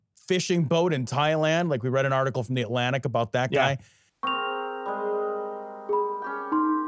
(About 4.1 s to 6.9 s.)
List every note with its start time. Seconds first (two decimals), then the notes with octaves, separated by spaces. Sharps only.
4.23 C4 G#4 A#4 C#6 F7
4.86 G3 G#3
5.89 G#4 B5
6.22 C#4 G4 G5
6.52 D#4 C6